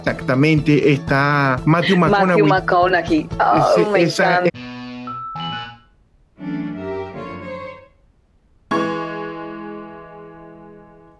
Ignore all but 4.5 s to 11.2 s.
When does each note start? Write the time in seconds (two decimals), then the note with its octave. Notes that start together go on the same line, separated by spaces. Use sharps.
4.55 B2
5.07 E6
5.36 E2 G#5 F#7
5.51 A#2 E6 F#6
6.36 E3 F#3 A3 C#4 D4
6.73 F#2 G4 A#4 E5
7.13 F#2 D3 F3 A#3 F4 C#5
7.42 D#4 C5 C#5
8.71 E3 G#3 C#6 G#6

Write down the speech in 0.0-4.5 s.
Exactamente, está Matthew McConaughey. Matthew McConaughey. Oh, Ese- me esa, encanta.